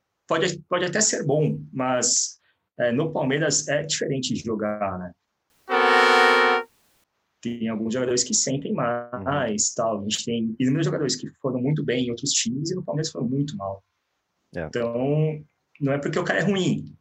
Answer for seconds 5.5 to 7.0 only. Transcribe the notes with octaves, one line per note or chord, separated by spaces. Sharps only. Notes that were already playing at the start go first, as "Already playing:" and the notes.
B3 C4 F#4 A4 A#4